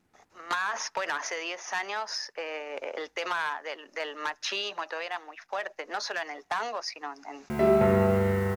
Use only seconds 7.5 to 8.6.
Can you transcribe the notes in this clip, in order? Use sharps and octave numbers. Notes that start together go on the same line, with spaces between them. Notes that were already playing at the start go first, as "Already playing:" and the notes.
Already playing: D2
G3 E5
G2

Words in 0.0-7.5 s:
más, bueno, hace 10 años eh, el tema del, machismo y todo era muy fuerte, no solo en el tango, sino